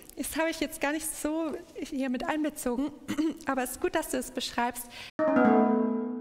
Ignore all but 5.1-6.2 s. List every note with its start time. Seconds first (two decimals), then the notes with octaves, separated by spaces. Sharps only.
5.19 D#4
5.28 C#4
5.36 B3
5.45 A3